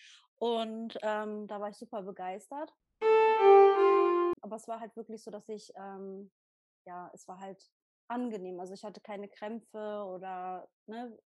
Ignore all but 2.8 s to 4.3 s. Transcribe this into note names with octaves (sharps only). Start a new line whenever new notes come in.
A4
G4
F4